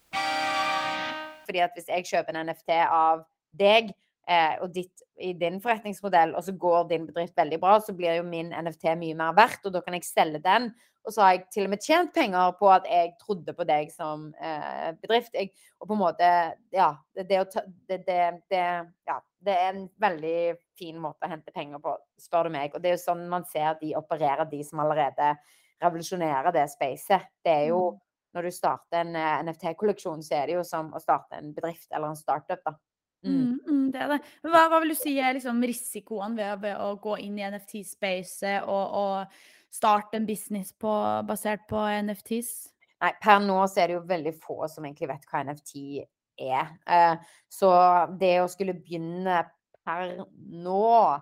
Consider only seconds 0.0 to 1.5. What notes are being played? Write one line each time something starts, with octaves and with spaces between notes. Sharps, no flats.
B3 C#4 D#4 G5 D6